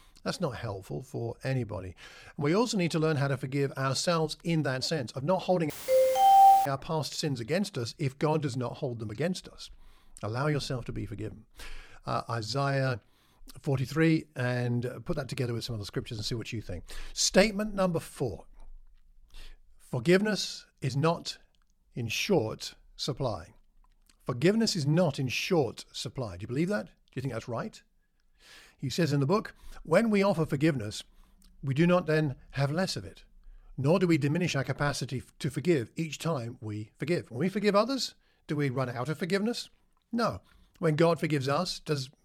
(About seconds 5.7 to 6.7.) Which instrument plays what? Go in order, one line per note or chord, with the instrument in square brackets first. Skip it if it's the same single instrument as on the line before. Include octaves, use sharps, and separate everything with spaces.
[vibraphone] C5
G5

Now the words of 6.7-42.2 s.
our past sins against us if God does not hold them against us. Allow yourself to be forgiven. Uh, Isaiah 43, and put that together with some of the scriptures and see what you think. Statement number four Forgiveness is not in short supply. Forgiveness is not in short supply. Do you believe that? Do you think that's right? He says in the book, when we offer forgiveness, we do not then have less of it, nor do we diminish our capacity to forgive each time we forgive. When we forgive others, do we run out of forgiveness? No. When God forgives us, does